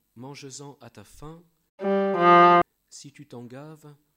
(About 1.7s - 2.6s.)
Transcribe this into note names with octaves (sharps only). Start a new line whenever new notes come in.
G3
F3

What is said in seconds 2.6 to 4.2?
si tu t'en gaves,